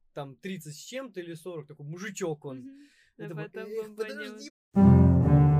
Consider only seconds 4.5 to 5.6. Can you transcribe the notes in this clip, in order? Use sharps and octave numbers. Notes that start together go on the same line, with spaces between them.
F2 C3 G3
D#2 D3